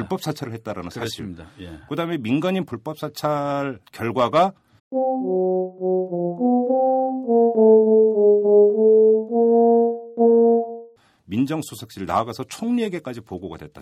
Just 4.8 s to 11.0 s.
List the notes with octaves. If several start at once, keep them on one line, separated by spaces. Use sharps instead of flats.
C4
F#3
F#3
F3
B3
C4
A#3
A3
A3
G#3
G#3
A3
A#3
A#3